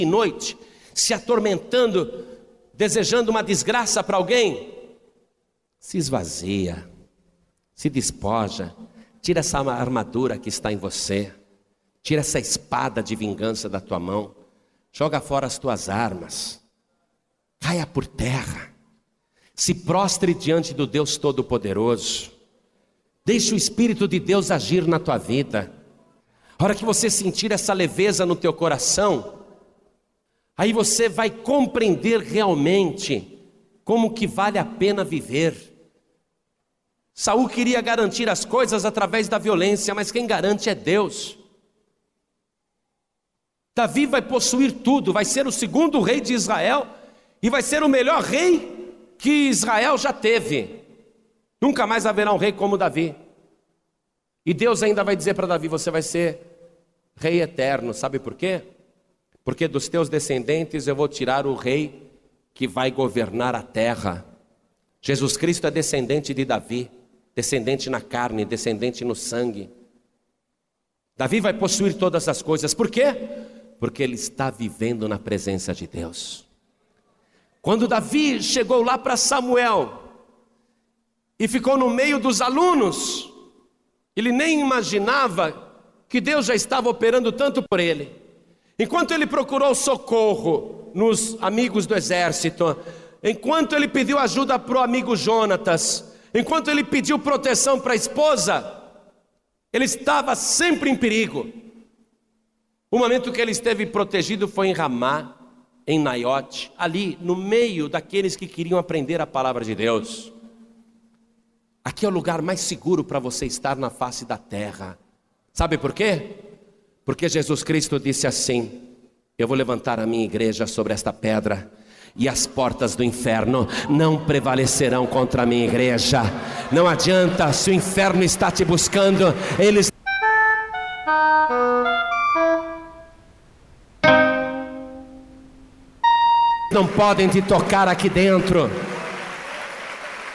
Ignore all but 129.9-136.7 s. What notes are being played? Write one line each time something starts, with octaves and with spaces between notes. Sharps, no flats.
G5
A4
F#5
D#4
B3
F5
D6
E4
C4 D#4
A#5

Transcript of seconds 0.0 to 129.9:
e noite, se atormentando, desejando uma desgraça para alguém? Se esvazia, se despoja, tira essa armadura que está em você. Tira essa espada de vingança da tua mão. Joga fora as tuas armas. Caia por terra. Se prostre diante do Deus Todo-Poderoso. Deixe o Espírito de Deus agir na tua vida. A hora que você sentir essa leveza no teu coração, aí você vai compreender realmente como que vale a pena viver. Saul queria garantir as coisas através da violência, mas quem garante é Deus. Davi vai possuir tudo, vai ser o segundo rei de Israel e vai ser o melhor rei que Israel já teve. Nunca mais haverá um rei como Davi. E Deus ainda vai dizer para Davi: Você vai ser rei eterno. Sabe por quê? Porque dos teus descendentes eu vou tirar o rei que vai governar a terra. Jesus Cristo é descendente de Davi, descendente na carne, descendente no sangue. Davi vai possuir todas as coisas. Por quê? porque ele está vivendo na presença de Deus. Quando Davi chegou lá para Samuel e ficou no meio dos alunos, ele nem imaginava que Deus já estava operando tanto por ele. Enquanto ele procurou socorro nos amigos do exército, enquanto ele pediu ajuda para o amigo Jonatas, enquanto ele pediu proteção para a esposa, ele estava sempre em perigo. O momento que ele esteve protegido foi em Ramá, em Naiote, ali no meio daqueles que queriam aprender a palavra de Deus. Aqui é o lugar mais seguro para você estar na face da terra. Sabe por quê? Porque Jesus Cristo disse assim: Eu vou levantar a minha igreja sobre esta pedra e as portas do inferno não prevalecerão contra a minha igreja. Não adianta, se o inferno está te buscando, eles